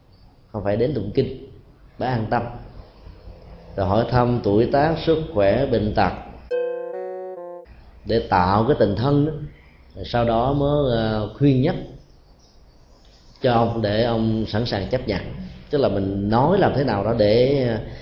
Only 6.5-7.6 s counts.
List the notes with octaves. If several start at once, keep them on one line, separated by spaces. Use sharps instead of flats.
F3 B4
F#3
F3